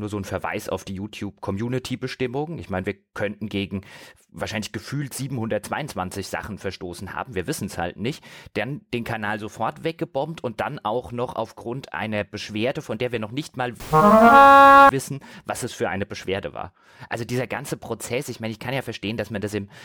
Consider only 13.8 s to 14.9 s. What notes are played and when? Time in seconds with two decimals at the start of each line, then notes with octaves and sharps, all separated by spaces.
13.93 D#3
14.02 G#3
14.10 A3
14.21 A#3
14.30 C#4